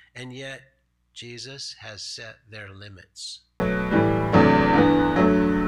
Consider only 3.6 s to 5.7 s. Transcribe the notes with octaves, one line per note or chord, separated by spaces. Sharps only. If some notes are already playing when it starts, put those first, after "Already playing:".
Already playing: B2 F#3 A3
A2 E3 G3
E2 C3 F#3 A3 D4
G2 E3 B3
G2 F#3 A3